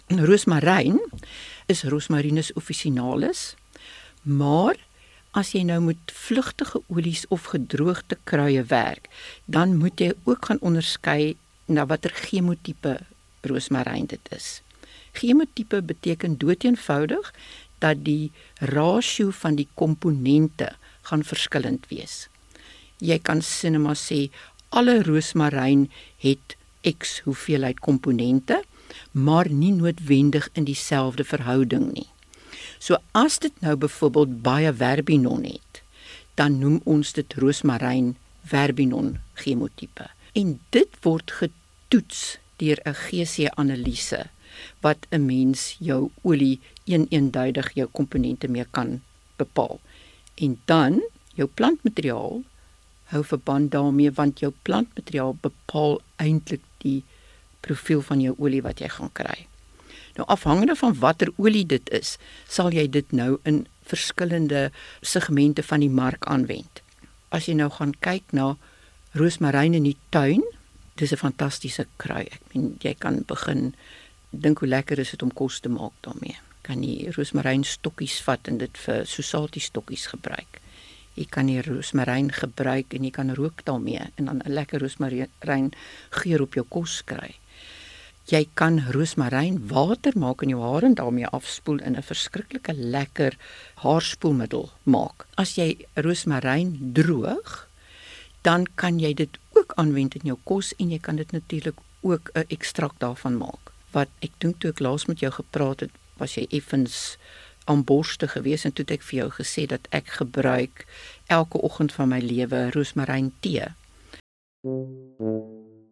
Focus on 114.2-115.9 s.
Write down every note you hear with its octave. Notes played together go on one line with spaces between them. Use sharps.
C3
A2